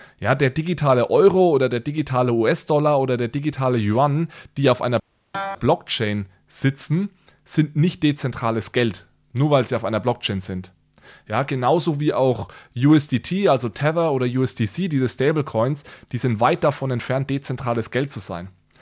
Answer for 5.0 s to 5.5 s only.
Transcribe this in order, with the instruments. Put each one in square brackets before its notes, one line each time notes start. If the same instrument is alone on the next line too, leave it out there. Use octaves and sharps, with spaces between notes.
[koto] G3